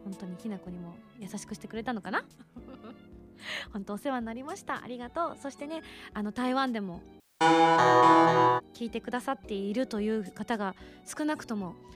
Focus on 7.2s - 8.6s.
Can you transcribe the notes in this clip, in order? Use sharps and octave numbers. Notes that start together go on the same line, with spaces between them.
E3
B2
E3
B2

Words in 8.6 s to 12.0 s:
聞いてくださっているという方が少なくとも